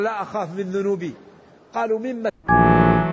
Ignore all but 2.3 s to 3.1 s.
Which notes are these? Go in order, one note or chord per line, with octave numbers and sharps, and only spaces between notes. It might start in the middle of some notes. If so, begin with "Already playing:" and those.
A#1 E3 F#3 A3 G#5 D6 G#6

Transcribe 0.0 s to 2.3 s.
لا أخاف من ذنوبي. قالوا مما